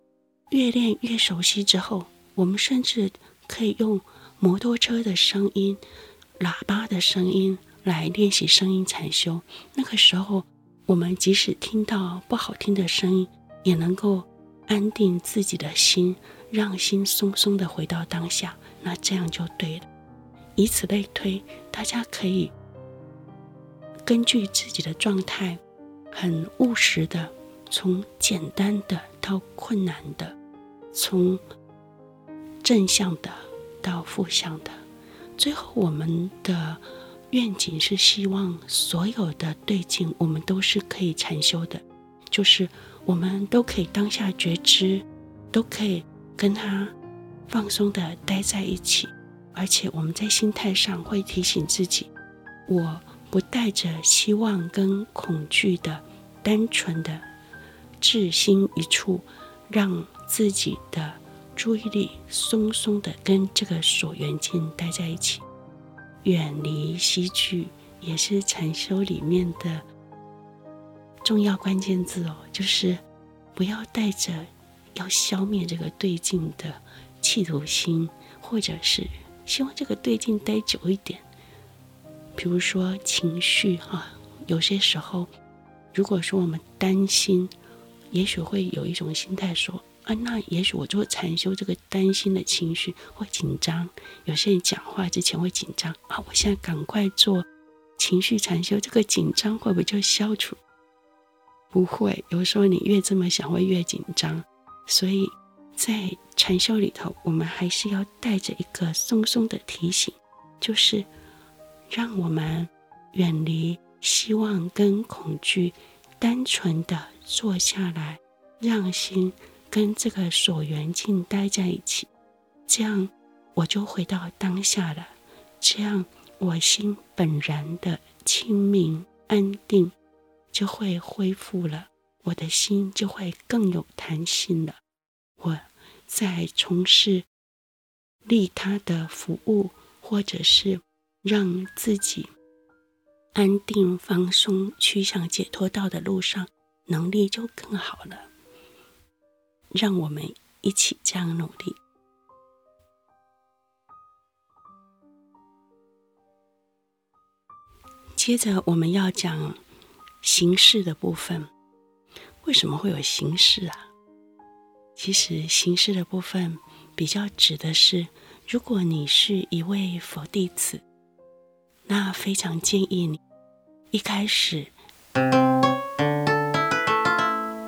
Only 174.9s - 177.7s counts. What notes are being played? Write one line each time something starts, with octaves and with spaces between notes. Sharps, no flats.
C3
C4
C#5
D3
A4
E4
B4
A3
F4
E4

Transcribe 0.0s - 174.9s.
越练越熟悉之后，我们甚至可以用摩托车的声音。喇叭的声音来练习声音禅修，那个时候我们即使听到不好听的声音，也能够安定自己的心，让心松松的回到当下，那这样就对了。以此类推，大家可以根据自己的状态，很务实的，从简单的到困难的，从正向的到负向的。最后，我们的愿景是希望所有的对境，我们都是可以禅修的，就是我们都可以当下觉知，都可以跟他放松的待在一起，而且我们在心态上会提醒自己，我不带着希望跟恐惧的单纯的置心一处，让自己的。注意力松松的跟这个所缘境待在一起，远离戏剧也是禅修里面的重要关键字哦。就是不要带着要消灭这个对境的企图心，或者是希望这个对境待久一点。比如说情绪哈，有些时候，如果说我们担心，也许会有一种心态说。啊，那也许我做禅修，这个担心的情绪会紧张。有些人讲话之前会紧张啊，我现在赶快做情绪禅修，这个紧张会不会就消除？不会，有时候你越这么想，会越紧张。所以在禅修里头，我们还是要带着一个松松的提醒，就是让我们远离希望跟恐惧，单纯的坐下来，让心跟这个所缘境待在一起，这样我就回到当下了。这样我心本然的清明安定。就会恢复了，我的心就会更有弹性了。我在从事利他的服务，或者是让自己安定放松、趋向解脱道的路上，能力就更好了。让我们一起这样努力。接着我们要讲。形式的部分，为什么会有形式啊？其实形式的部分比较指的是，如果你是一位佛弟子，那非常建议你一开始